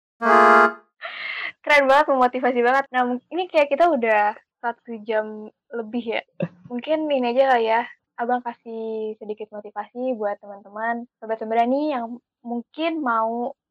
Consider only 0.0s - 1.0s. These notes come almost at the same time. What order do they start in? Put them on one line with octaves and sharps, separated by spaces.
A#3 A3 G#4 F4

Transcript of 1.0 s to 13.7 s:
keren banget memotivasi banget. Nah ini kayak kita udah satu jam lebih ya. Mungkin ini aja lah ya. Abang kasih sedikit motivasi buat teman-teman sobat sembrani yang mungkin mau